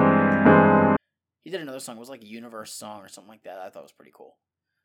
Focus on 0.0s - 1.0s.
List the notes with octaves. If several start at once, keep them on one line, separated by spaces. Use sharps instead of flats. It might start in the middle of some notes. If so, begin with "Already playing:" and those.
Already playing: G2 E3 G#3 C4
G2 E3 G#3 C4